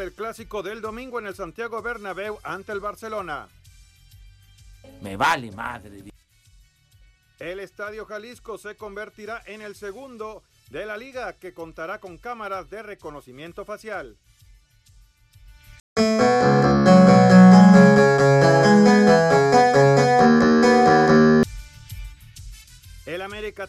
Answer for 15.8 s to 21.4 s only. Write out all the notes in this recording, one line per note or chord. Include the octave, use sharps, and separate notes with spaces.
A3
B2
C#2
C#2
F#3
B2
F#3
G#3
C#3
C#3
C#3
E3
G#3
B3
E3
C#3
B3
C#3
B3
D#2
D#2
B3
D#2
D#2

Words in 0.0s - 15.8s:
el clásico del domingo en el Santiago Bernabéu ante el Barcelona. Me vale madre. El Estadio Jalisco se convertirá en el segundo de la liga que contará con cámaras de reconocimiento facial.